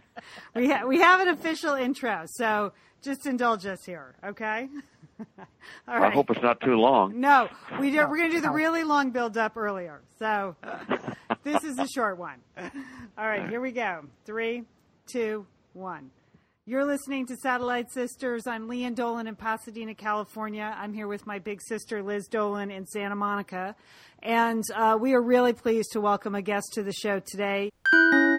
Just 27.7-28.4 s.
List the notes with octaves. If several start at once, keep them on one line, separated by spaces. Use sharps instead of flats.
G6
E4 F#6
C#4 A#6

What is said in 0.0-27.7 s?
we ha- we have an official intro, so just indulge us here, okay? All right. I hope it's not too long. No, we do, we're going to do the really long build up earlier. So this is a short one. All right, here we go. Three, two, one. You're listening to Satellite Sisters. I'm Lian Dolan in Pasadena, California. I'm here with my big sister, Liz Dolan, in Santa Monica. And uh, we are really pleased to welcome a guest to the show today.